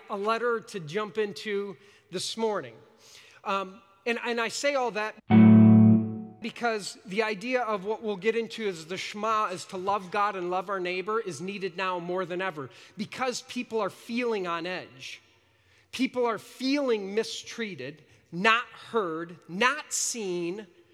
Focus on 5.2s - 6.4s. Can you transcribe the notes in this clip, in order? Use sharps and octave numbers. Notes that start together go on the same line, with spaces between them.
A2 F#3 A3 E4 F#5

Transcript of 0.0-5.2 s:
a letter to jump into this morning. Um, and, and I say all that